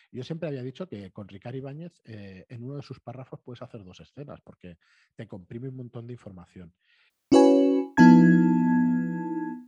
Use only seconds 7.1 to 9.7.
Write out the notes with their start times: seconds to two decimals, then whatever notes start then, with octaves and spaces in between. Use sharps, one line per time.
7.32 C#4 E4 F#4 B4 C#5 G#5
7.97 F3 B3 D#4 E4 A5 G#6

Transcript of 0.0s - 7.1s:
Yo siempre había dicho que con Ricardo Ibáñez eh, en uno de sus párrafos puedes hacer dos escenas porque te comprime un montón de información.